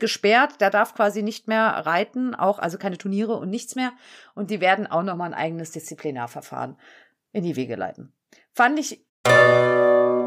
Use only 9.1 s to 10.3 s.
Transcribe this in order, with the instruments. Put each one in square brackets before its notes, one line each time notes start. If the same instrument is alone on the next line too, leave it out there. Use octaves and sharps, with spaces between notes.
[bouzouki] B2 D5